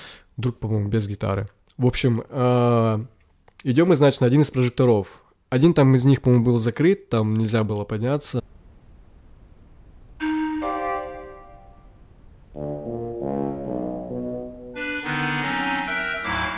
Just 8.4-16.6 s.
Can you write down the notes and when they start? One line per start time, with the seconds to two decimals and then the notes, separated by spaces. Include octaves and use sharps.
10.20 D#4
10.61 G4 C5 D5 F5
12.55 D2
12.86 A#2
13.21 C#2
13.65 B1
14.10 B2
14.75 D4 B4
15.04 D3 D#3 B3 D4 D#4
15.42 F#3 C4 C#4 D#4
15.87 A#4 E5 G5 E6 F#6 G6
16.24 D2 G#2 F#3 E4 F5 D6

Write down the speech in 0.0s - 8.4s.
Друг, по-моему, без гитары. В общем, идем мы, значит, на один из прожекторов. Один там из них, по-моему, был закрыт, там нельзя было подняться.